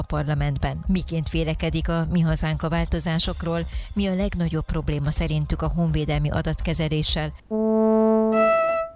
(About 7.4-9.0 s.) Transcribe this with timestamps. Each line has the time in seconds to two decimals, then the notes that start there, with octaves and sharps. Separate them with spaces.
7.52 A3
8.34 E5